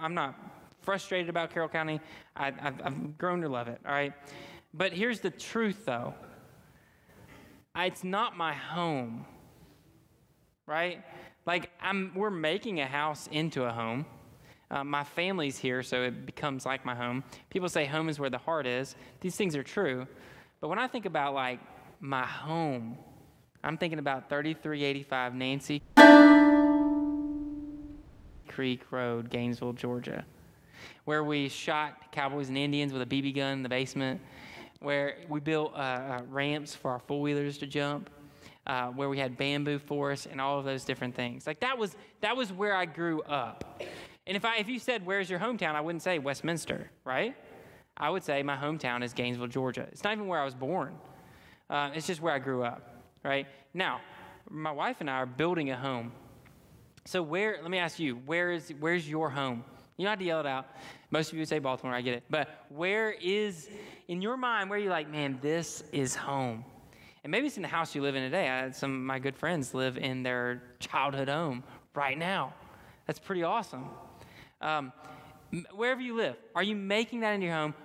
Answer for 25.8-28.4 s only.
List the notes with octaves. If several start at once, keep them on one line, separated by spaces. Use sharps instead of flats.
D4 D#4 D5 E5